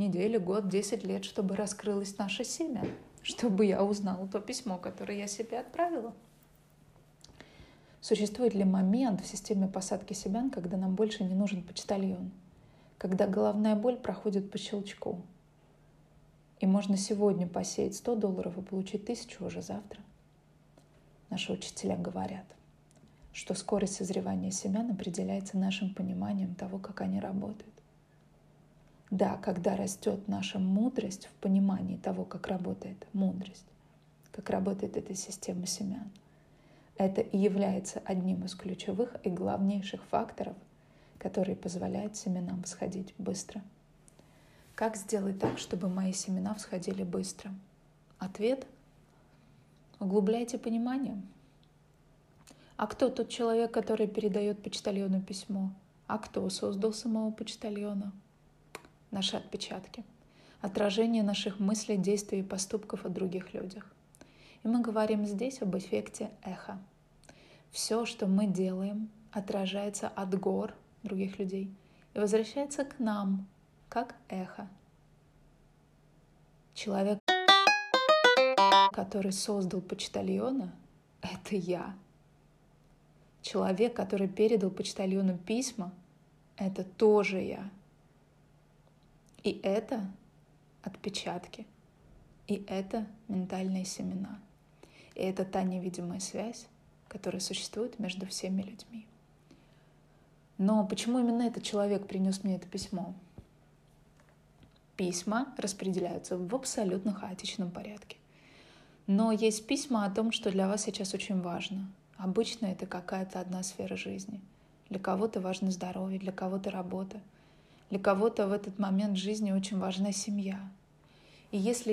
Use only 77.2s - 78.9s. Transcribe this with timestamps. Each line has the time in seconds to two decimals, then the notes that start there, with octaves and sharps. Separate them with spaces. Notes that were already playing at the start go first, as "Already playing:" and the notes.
77.28 F#4
77.48 G4
77.67 G#5
77.94 C5
78.09 D#5
78.24 B4
78.37 C4
78.58 G3
78.72 G3